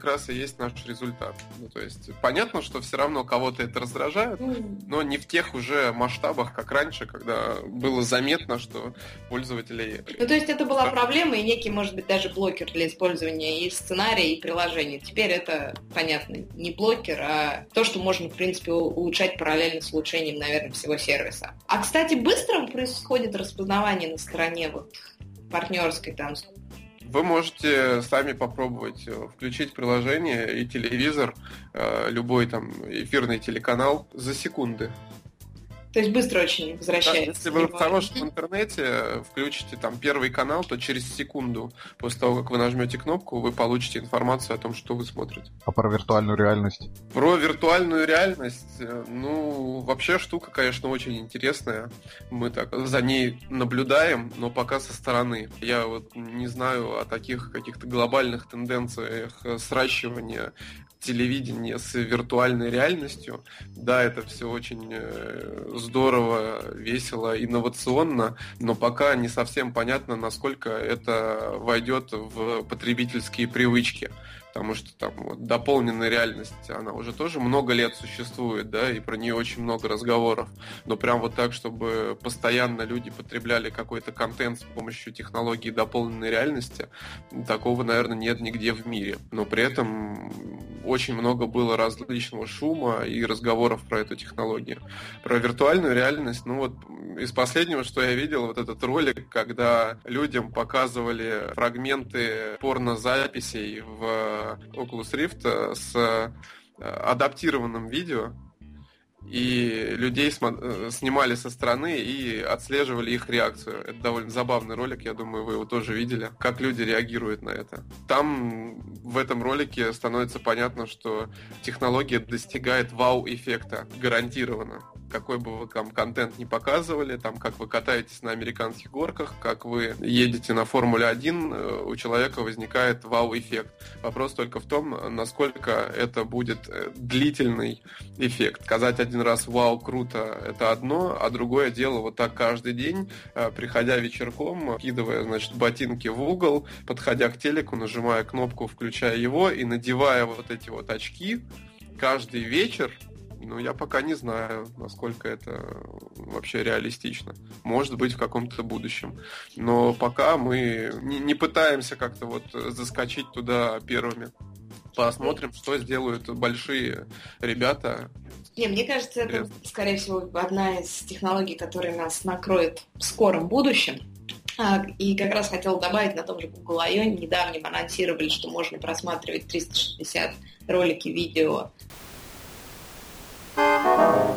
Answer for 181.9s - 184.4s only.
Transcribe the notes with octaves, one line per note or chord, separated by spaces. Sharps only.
D4 G#4 C6 D#6 G6
A3 B3 F#4
E3 G3 A3 A#3 D#4
G#2 C3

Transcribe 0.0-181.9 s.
раз и есть наш результат. Ну, то есть понятно, что все равно кого-то это раздражает, mm. но не в тех уже масштабах, как раньше, когда было заметно, что пользователей... Ну, то есть это была проблема и некий, может быть, даже блокер для использования и сценария, и приложений. Теперь это, понятно, не блокер, а то, что можно, в принципе, улучшать параллельно с улучшением, наверное, всего сервиса. А, кстати, быстро происходит распознавание на стороне вот партнерской там вы можете сами попробовать э, включить приложение и телевизор, э, любой там эфирный телеканал за секунды. То есть быстро очень возвращается. Да, если вы в хорошем интернете включите там первый канал, то через секунду после того, как вы нажмете кнопку, вы получите информацию о том, что вы смотрите. А про виртуальную реальность? Про виртуальную реальность, э, ну, вообще штука, конечно, очень интересная. Мы так за ней наблюдаем, но пока со стороны. Я вот не знаю о таких каких-то глобальных тенденциях сращивания телевидения с виртуальной реальностью. Да, это все очень э, здорово, весело, инновационно, но пока не совсем понятно, насколько это войдет в потребительские привычки потому что там вот, дополненная реальность, она уже тоже много лет существует, да, и про нее очень много разговоров, но прям вот так, чтобы постоянно люди потребляли какой-то контент с помощью технологии дополненной реальности, такого, наверное, нет нигде в мире, но при этом очень много было различного шума и разговоров про эту технологию. Про виртуальную реальность, ну вот из последнего, что я видел, вот этот ролик, когда людям показывали фрагменты порнозаписей в Oculus Rift э, с э, адаптированным видео, и людей э, снимали со стороны и отслеживали их реакцию. Это довольно забавный ролик, я думаю, вы его тоже видели, как люди реагируют на это. Там в этом ролике становится понятно, что технология достигает вау-эффекта гарантированно какой бы вы там контент не показывали, там, как вы катаетесь на американских горках, как вы едете на Формуле 1, э, у человека возникает вау-эффект. Вопрос только в том, насколько это будет э, длительный эффект. Сказать один раз «Вау, круто»— это одно, а другое дело вот так каждый день, э, приходя вечерком, кидывая, значит, ботинки в угол, подходя к телеку, нажимая кнопку, включая его и надевая вот эти вот очки, каждый вечер ну, я пока не знаю, насколько это вообще реалистично. Может быть, в каком-то будущем. Но пока мы не, пытаемся как-то вот заскочить туда первыми. Посмотрим, что сделают большие ребята. Не, мне кажется, это, скорее всего, одна из технологий, которая нас накроет в скором будущем. А, и как раз хотела добавить на том же Google I.O. недавним анонсировали, что можно просматривать 360 ролики видео